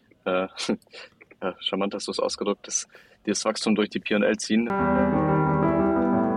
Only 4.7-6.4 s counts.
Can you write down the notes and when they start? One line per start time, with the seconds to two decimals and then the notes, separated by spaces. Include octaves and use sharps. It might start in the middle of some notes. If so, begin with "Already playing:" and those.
Already playing: G3
4.79 E2
4.95 C4
5.12 D#3
5.28 G3
5.45 E2
5.63 E4
5.79 G3
5.96 B3
6.13 A2